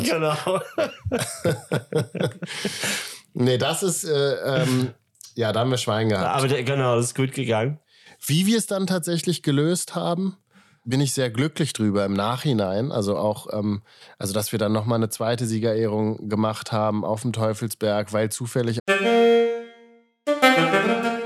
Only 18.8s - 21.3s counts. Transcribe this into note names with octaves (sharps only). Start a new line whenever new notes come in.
G3
A#3
D4
C4
E3
G3
A3
A#3
A#3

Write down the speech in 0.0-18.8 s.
genau. Nee, das ist, äh, ähm, ja, da haben wir Schwein gehabt. Aber der, genau, das ist gut gegangen. Wie wir es dann tatsächlich gelöst haben, bin ich sehr glücklich drüber im Nachhinein. Also auch, ähm, also dass wir dann nochmal eine zweite Siegerehrung gemacht haben auf dem Teufelsberg, weil zufällig